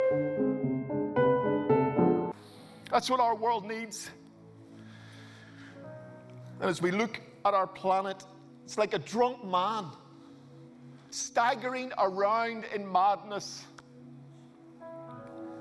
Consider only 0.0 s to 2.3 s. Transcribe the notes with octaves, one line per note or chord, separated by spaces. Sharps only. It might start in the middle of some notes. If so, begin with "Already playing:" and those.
Already playing: C5
D3
G#3 C4
C3
G#3 D4
C3 B4
G#3 D4
C3 A4
F3 G#3 B3 D4